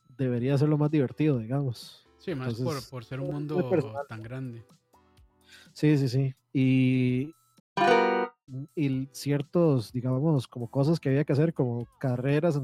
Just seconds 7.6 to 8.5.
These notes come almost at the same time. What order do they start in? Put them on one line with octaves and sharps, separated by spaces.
G3 F4 F#4 B3 A#4